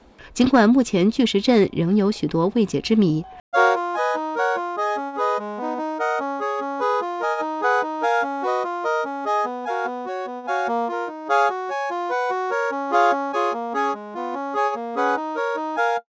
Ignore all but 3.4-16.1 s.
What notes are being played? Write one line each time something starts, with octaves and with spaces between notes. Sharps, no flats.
F#4 A#4 C#5 F5
F4
B4 D#5 G#5
D#4
A#4 C#5 F#5
F4
G#4 D#5 G#5
C#4
G#4 B4 D#5
G#3
B3 D#4
D#4
A#4 D#5 F#5
C#4
G#4 C#5
C#4
G#4 B4
F4
A#4 D#5 G#5
D#4
G#4 B4 F#5
D#4
A#4 F5 G#5
C#4
F#4 B4 D#5
F4
A#4 D#5
C#4
G#4 D#5 G#5
B3
F#4 A#4 F5 G#5
B3
F#4 C#5
B3
F#4 C#5 F5 G#5
A#3
F4 A#4
D#4
G#4 C#5 F5 G#5
F#4
C#5 G#5
F4
B4 F#5
F#4
A#4 C#5
C#4
F4 G#4 C#5 F5
C#4
F4 G#4 C#5 G#5
A#3
C#4 G#4 C#5 G#5
G#3
B3 F4
C#4
G#4 C#5 G#5
A#3
C#4 G#4 B4 F#5
D#4
A#4 C#5
D#4
A#4 F5 G#5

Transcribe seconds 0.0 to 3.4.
尽管目前巨石阵仍有许多未解之谜，